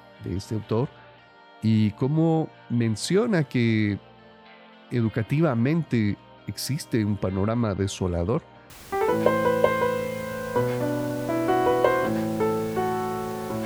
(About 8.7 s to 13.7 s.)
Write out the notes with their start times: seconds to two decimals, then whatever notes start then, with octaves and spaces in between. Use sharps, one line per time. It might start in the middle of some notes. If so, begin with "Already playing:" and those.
8.92 G4
9.01 A4
9.08 A2 E3 B4
9.26 C5
9.45 B4
9.64 C5
9.81 B4
10.56 B2 B4
10.81 D4
11.29 E4
11.48 F#4
11.66 B4
11.84 C5
12.03 A2 E3
12.40 A4
12.76 F#4
13.50 A2